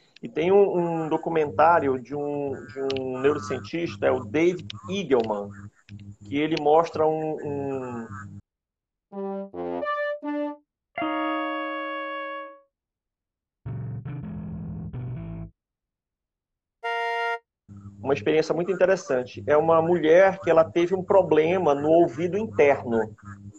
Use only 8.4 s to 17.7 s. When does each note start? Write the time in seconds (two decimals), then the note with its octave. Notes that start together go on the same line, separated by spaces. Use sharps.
9.12 G3
9.53 F2
9.81 D5
10.22 D4
10.98 D#4 C#5 F5
13.66 A#2 C#3 F#3
14.05 C3 D#3 A3 D4
14.23 D1 G2 E3 G#3
14.93 A1 G2 B2 B3
15.16 G#1 E3
16.84 A#4 F5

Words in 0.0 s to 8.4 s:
E tem um, um documentário de um, de um, neurocientista, é o David Eagleman. que ele mostra um, um,